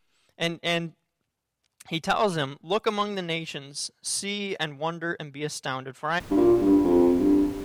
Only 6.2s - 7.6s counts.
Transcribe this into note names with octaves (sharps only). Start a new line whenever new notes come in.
G2
A#2
G2
F2
G2